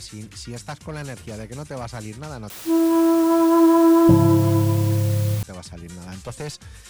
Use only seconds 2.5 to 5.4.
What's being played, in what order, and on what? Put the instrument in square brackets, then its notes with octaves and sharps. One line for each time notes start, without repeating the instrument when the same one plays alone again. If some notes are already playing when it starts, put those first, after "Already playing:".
[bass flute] E4
[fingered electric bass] G#2 C#3 F3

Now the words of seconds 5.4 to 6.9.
te va a salir nada. Entonces,